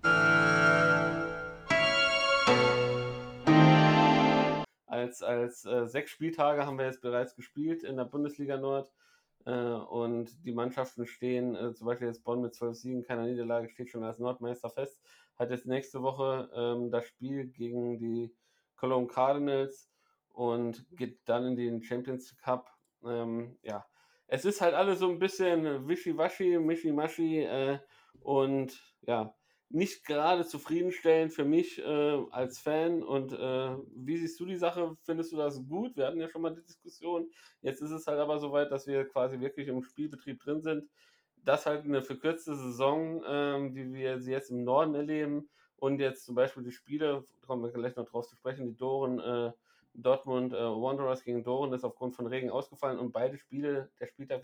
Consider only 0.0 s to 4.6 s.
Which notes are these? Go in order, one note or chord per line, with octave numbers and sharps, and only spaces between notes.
A2 D3 E3 F6
E4 C#5 C#6 F6
B2 B3 A4
D#3 A3 C4 D4 D#4 F4 G4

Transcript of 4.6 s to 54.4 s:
Als, als äh, sechs Spieltage haben wir jetzt bereits gespielt in der Bundesliga Nord. Äh, und die Mannschaften stehen, äh, zum Beispiel jetzt Bonn mit 12 Siegen, keiner Niederlage, steht schon als Nordmeister fest. Hat jetzt nächste Woche ähm, das Spiel gegen die Cologne Cardinals und geht dann in den Champions Cup. Ähm, ja, es ist halt alles so ein bisschen wischiwaschi, mischimaschi äh, und ja, nicht gerade zufriedenstellend für mich äh, als Fan. Und äh, wie siehst du die Sache? Findest du das gut? Wir hatten ja schon mal die Diskussion. Jetzt ist es halt aber soweit, dass wir quasi wirklich im Spielbetrieb drin sind. Das halt eine verkürzte Saison, ähm, wie wir sie jetzt im Norden erleben. Und jetzt zum Beispiel die Spiele, kommen wir gleich noch drauf zu sprechen, die Doren, äh, Dortmund äh, Wanderers gegen Doren ist aufgrund von Regen ausgefallen und beide Spiele, der Spieltag